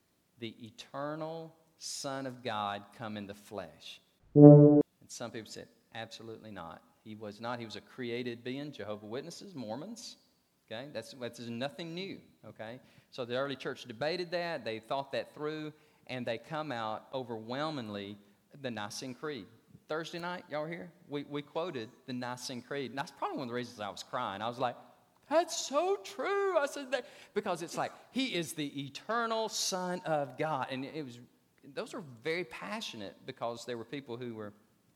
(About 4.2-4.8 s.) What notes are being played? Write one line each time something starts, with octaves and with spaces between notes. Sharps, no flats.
D3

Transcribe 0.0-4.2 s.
the eternal Son of God come in the flesh?